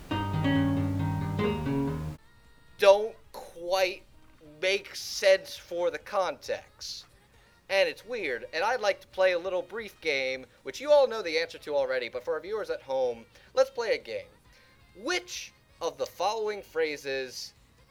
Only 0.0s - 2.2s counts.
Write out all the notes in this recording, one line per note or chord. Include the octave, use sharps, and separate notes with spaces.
G2 D#4
D#3
C#4
G2
G2
D#3
G2
G#3
D#2 A#3
C#3
D#2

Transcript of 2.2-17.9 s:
don't quite make sense for the context. And it's weird. And I'd like to play a little brief game, which you all know the answer to already, but for our viewers at home, let's play a game. which of the following phrases